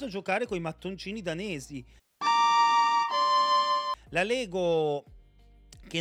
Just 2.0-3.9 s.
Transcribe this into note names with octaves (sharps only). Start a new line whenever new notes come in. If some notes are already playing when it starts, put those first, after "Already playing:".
A#5 D6
D5 C6